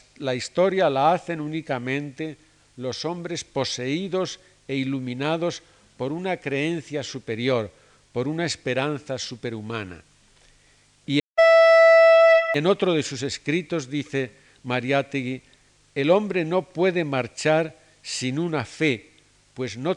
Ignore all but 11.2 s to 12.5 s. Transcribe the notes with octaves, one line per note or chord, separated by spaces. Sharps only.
E5